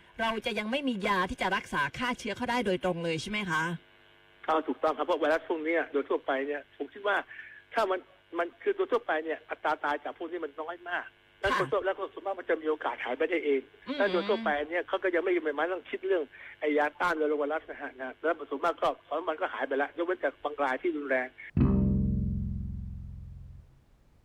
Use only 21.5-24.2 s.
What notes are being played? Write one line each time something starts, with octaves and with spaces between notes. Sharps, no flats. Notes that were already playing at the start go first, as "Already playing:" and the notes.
F1 C2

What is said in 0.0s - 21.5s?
เราจะยังไม่มียาที่จะรักษาฆ่าเชื้อเขาได้โดยตรงเลยใช่ไหมคะเอาถูกต้องครับเพราะไวรัสพวกเนี้ยโดยทั่วไปเนี่ยผมคิดว่าถ้ามันมันคือโดยทั่วไปเนี่ยอัตราตายจากพวกนี้มันน้อยมากแล้วค่ะคนทั่วแล้วก็ส่วนมากมันจะมีโอกาสหายไปได้เองอืมถ้าโดยทั่วไปเนี่ยเขาก็ยังไม่ไม่มาต้องคิดเรื่องไอ้ยาต้านไวรัสนะฮะนะแล้วส่วนมากก็สองมันก็หายไปแล้วยกเว้นแต่บางรายที่รุนแรง